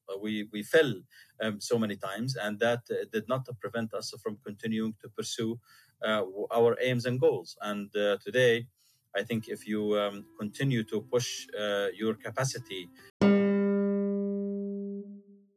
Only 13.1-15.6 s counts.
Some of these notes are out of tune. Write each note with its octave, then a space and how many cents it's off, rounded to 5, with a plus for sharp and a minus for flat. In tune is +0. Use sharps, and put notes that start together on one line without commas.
G3 +35